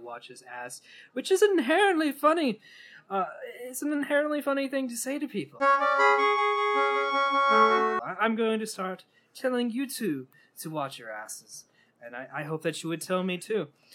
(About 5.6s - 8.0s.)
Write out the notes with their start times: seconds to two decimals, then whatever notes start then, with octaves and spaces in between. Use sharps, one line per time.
5.61 C#4 C#5
5.80 C#4 D5
5.99 G#4 B5
6.18 G#4 C#6
6.37 G#4
6.56 G#4
6.75 C#4
6.94 C#4
7.13 C#4
7.32 C#4
7.50 A3
7.69 F#4